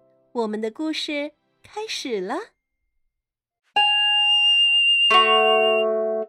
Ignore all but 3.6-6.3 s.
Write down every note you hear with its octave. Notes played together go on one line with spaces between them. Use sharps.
G#5 F7
A3 F#4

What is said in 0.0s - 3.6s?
我们的故事开始了。